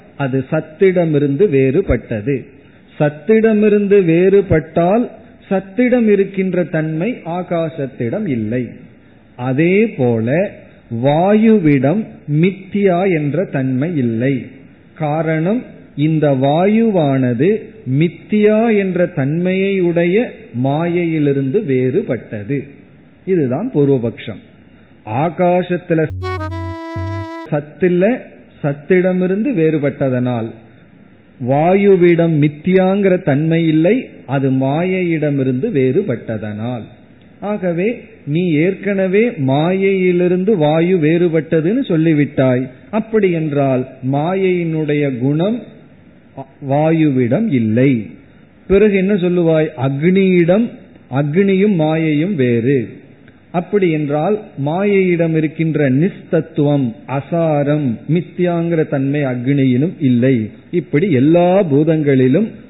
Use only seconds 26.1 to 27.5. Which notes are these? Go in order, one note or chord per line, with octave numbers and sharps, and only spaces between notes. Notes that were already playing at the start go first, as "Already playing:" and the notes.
Already playing: F#2
F#4
D#4
E4
F#2
G2